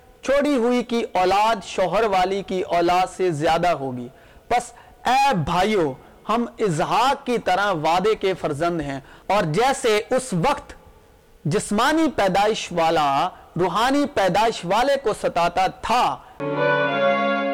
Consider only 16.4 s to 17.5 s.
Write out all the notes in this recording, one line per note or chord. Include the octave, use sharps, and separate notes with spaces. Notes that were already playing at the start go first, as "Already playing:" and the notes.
Already playing: D3 F#3 C#4
B4 D5
G#3 C#4 C#5 F5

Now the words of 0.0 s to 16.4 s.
چھوڑی ہوئی کی اولاد شوہر والی کی اولاد سے زیادہ ہوگی۔ پس اے بھائیو، ہم اظہاق کی طرح وعدے کے فرزند ہیں۔ اور جیسے اس وقت جسمانی پیدائش والا، روحانی پیدائش والے کو ستاتا تھا،